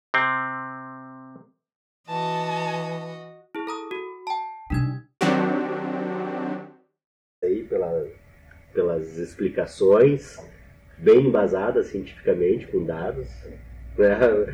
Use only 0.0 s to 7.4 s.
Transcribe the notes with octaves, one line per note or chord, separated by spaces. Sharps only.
C3 C4
E3 F#4 D#5 A5
E4 G#4
A4 A#5 D#6
F#4
G5 A5
C3 G3 D4 D#4 G#6
D#3 F#3 C4 D4 F#4 G4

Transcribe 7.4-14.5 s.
aí, pela, pelas explicações bem embasadas cientificamente, com dados. Né?